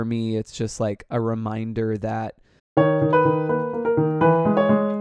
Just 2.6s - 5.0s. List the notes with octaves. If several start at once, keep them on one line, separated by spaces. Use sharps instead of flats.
D#3 C#5
D#3
B4
D#3
A#3 B4
A#3
A#4
D#3
E3 B4
G#3
C#5
G#3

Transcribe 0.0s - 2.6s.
me it's just like a reminder that